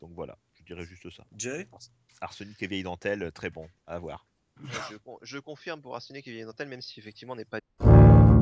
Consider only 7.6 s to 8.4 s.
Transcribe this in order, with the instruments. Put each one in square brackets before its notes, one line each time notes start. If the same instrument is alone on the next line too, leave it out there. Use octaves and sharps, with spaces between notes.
[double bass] A1 D2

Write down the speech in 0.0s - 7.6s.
Donc voilà, je dirais juste ça. Jay Arsenic et vieille dentelle, très bon à voir. Je, con- je confirme pour Arsenic et Vieille Dentelle, même si effectivement on n'est pas